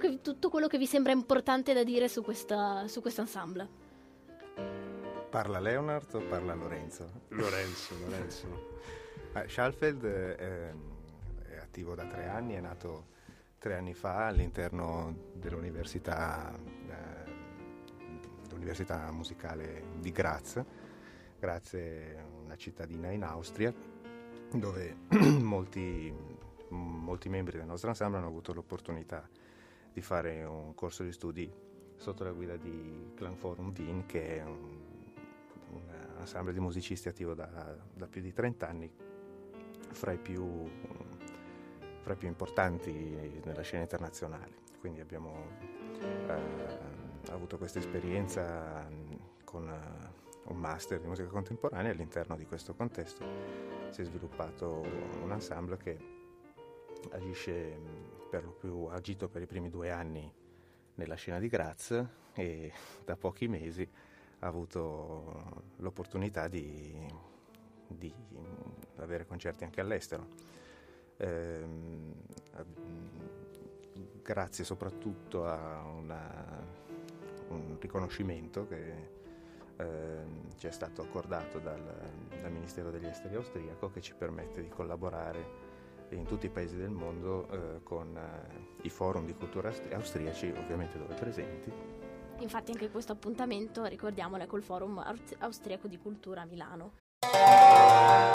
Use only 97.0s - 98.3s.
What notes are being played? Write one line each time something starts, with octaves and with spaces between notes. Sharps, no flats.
B3
G3 A#3
B3
G3
B3
C#4
A#2 B3
A#2 A#3
G3